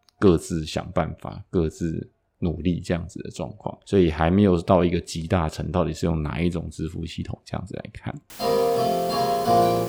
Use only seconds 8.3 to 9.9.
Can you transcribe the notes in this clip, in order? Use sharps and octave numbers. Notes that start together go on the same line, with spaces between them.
D#2 D#3 G3 C4 D#4 F5
C3 F3 A3
D#2 C#3 F3 G#3 C#4 F5
C2 A#2 F3 G#3 F#5
G5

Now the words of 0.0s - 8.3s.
各自想办法、各自努力这样子的状况，所以还没有到一个集大成，到底是用哪一种支付系统这样子来看。